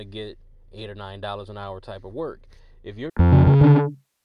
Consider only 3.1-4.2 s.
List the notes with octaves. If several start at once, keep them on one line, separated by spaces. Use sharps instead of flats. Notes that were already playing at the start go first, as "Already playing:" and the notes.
F2
C#3
C#3
D3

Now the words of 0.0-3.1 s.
to get eight or nine dollars an hour type of work. If your